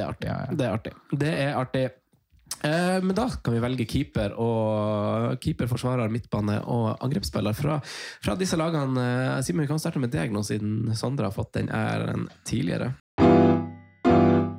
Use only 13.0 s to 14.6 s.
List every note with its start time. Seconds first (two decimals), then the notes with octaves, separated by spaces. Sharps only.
13.18 G2 E3 G3 B3 F4
14.05 G2 E3 G3 B3 F4